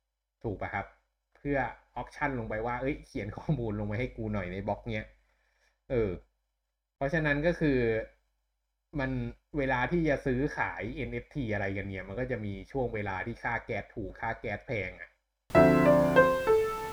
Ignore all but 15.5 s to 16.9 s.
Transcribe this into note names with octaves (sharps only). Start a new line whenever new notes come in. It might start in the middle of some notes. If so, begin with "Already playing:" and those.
D2 D3 F3 C4 E5
D5
C5
A4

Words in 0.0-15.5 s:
ถูกป่ะครับเพื่อ ออ t ชั่นลงไปว่า เอ้ย เขียนข้อมูลลงมาให้กูหน่อยในบล็อกเนี้ย เออเพราะฉะนั้นก็คือมัน เวลาที่จะซื้อขาย NFT อะไรกันเนี่ย มันก็จะมีช่วงเวลาที่ค่าแก๊สถูกค่าแก๊สแพงอะ่ะ